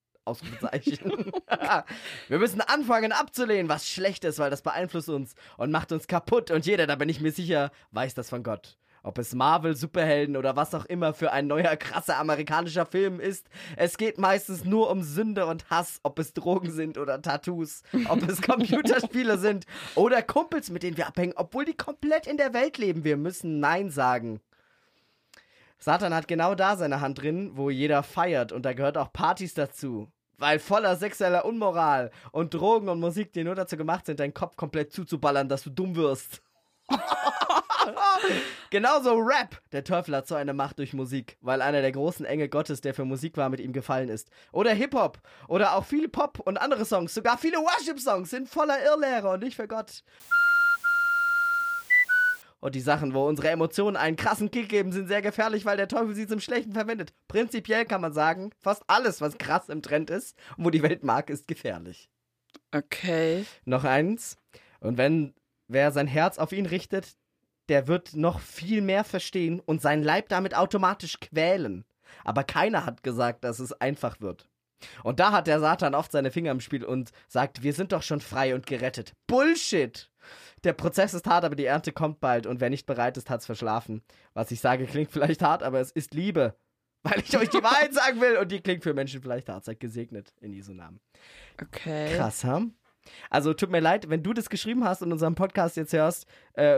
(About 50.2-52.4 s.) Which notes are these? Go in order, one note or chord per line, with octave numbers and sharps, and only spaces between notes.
F6
F6
B6
F#6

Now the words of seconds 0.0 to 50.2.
Ausrufezeichen. wir müssen anfangen abzulehnen, was schlecht ist, weil das beeinflusst uns und macht uns kaputt und jeder, da bin ich mir sicher, weiß das von Gott. Ob es Marvel, Superhelden oder was auch immer für ein neuer krasser amerikanischer Film ist. Es geht meistens nur um Sünde und Hass, ob es Drogen sind oder Tattoos, ob es Computerspiele sind oder Kumpels, mit denen wir abhängen, obwohl die komplett in der Welt leben. Wir müssen Nein sagen. Satan hat genau da seine Hand drin, wo jeder feiert und da gehört auch Partys dazu. Weil voller sexueller Unmoral und Drogen und Musik, die nur dazu gemacht sind, deinen Kopf komplett zuzuballern, dass du dumm wirst. Genauso Rap. Der Teufel hat so eine Macht durch Musik, weil einer der großen Engel Gottes, der für Musik war, mit ihm gefallen ist. Oder Hip-Hop. Oder auch viel Pop und andere Songs. Sogar viele Worship-Songs sind voller Irrlehre und nicht für Gott.